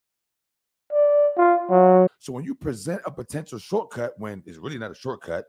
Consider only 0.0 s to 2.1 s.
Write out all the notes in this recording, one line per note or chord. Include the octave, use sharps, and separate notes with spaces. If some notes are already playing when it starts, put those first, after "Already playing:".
D5
F4
F#3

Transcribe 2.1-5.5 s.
So when you present a potential shortcut, when it's really not a shortcut,